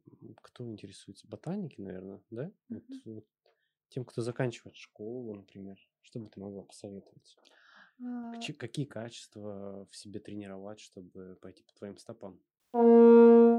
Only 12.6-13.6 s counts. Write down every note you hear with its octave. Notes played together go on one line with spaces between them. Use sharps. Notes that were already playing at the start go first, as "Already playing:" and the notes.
A#3